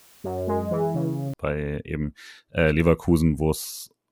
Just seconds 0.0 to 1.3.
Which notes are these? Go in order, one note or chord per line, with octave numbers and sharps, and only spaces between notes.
F#2
G#3
E3
C#3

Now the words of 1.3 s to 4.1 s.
bei eben äh, Leverkusen, wo es